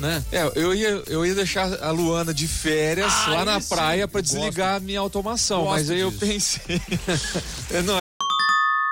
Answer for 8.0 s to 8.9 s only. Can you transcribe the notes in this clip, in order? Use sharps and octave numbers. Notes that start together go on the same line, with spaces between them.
C#6
D#6
A6
D#6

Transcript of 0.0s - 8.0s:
né? É, eu ia, eu ia deixar a Luana de férias ah, lá na praia para desligar a minha automação, gosto mas aí disso. eu pensei, não,